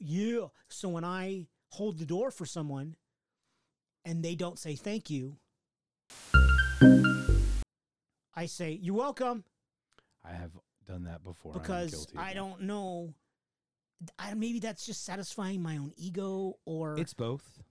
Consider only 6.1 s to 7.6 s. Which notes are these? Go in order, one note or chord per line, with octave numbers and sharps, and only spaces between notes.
C2 F6
F6
G6
C3 G3 C4 D#4 G6
F6
G1